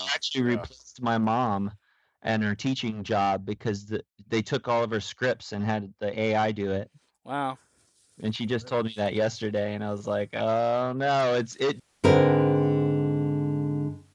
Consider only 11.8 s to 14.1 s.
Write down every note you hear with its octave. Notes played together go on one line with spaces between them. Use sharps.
G#2 D3 C4 G#4 A#4 B4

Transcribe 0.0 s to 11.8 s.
I actually Yeah. replaced my mom and her teaching job because the, they took all of her scripts and had the AI do it. Wow. And she just told me that yesterday, and I was like, "Oh no, it's it